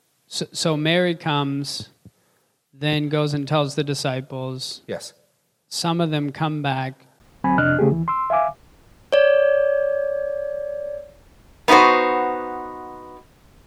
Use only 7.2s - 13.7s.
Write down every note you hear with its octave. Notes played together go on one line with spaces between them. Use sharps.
D2 F#3 C4 G#5 B5
F2 C3 D4 D#5 F6 F#6
C#3 A3 G4 G#4
D#2 E3
C6 E6
E5 F5 G#5 D6
C#5 D5
B3 D#4 E4 F#4 C5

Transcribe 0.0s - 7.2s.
So, so Mary comes, then goes and tells the disciples. Yes. Some of them come back.